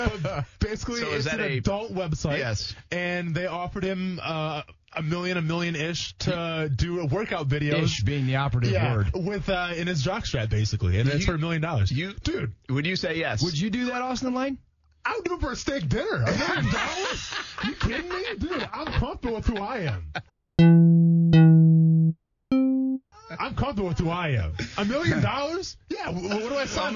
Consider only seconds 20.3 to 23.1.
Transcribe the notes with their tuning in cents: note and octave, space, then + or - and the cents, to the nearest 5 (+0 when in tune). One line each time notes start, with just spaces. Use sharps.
E3 +25
E3 -35
C4 +10